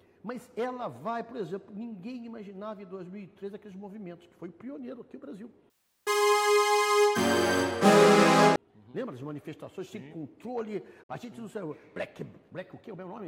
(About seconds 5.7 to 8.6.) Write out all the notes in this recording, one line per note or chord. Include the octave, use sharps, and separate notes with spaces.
G#4 C6
F#2 A#2 G6
E3 G3 G#3 C4 G#4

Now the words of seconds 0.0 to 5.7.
Mas ela vai, por exemplo, ninguém imaginava em 2013 aqueles movimentos, que foi pioneiro aqui no Brasil.